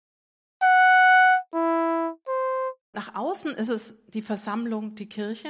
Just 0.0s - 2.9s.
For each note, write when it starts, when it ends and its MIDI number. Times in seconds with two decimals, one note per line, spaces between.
0.62 1.38 78
1.54 2.10 64
2.28 2.69 72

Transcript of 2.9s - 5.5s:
nach außen ist es die Versammlung, die Kirche,